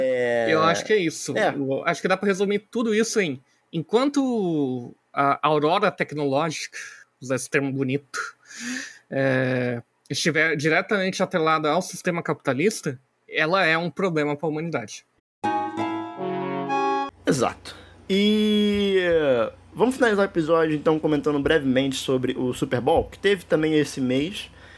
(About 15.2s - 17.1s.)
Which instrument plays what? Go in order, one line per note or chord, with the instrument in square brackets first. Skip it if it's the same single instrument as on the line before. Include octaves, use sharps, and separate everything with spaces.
[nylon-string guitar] D#4 F#4 G#5
E4 F5 A5
[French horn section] C#3 F#3
[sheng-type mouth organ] C#4 G#5 [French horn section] G4